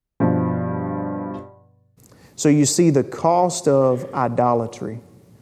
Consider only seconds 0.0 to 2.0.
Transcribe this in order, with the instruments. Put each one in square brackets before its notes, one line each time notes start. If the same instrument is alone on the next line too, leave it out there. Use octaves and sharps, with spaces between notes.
[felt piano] G2 B2 F3